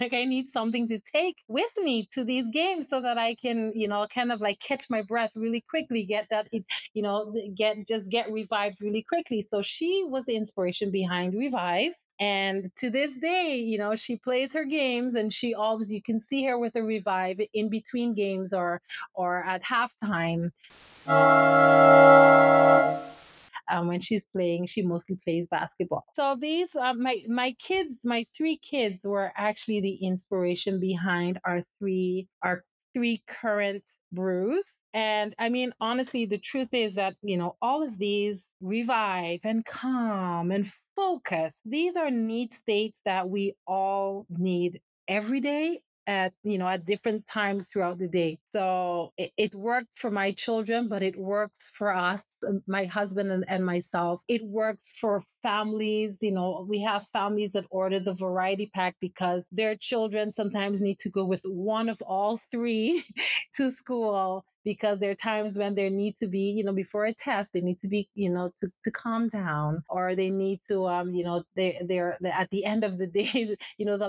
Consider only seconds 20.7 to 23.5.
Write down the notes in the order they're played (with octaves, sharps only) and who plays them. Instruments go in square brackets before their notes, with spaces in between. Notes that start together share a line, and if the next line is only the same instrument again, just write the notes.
[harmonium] D#3 C#4 E5 F5